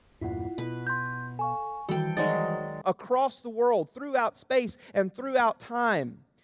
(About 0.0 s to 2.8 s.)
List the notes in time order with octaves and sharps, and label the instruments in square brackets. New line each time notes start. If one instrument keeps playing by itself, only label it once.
[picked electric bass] E2 G2 A#2 [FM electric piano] E4 F4 F#5
[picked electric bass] B2 [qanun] B4
[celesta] C6 G6
[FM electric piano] A4 F5 [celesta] G#5 C#6
[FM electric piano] D#3 [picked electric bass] E3 G3 [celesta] F#4 [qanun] A4 G5
[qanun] D#3 F#3 G#3 [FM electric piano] D#4 F#4 C5 [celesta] D5 A6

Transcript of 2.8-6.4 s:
across the world, throughout space and throughout time,